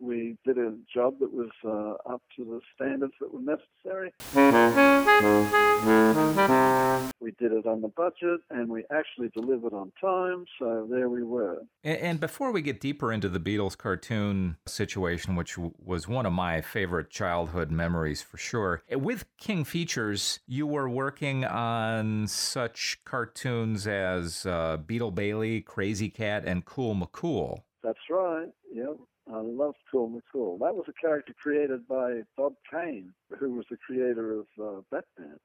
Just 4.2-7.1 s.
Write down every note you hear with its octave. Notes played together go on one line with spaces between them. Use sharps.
C#3
A#2
C#4
G#4
G#2
G#4
A2
D#3
G3
C3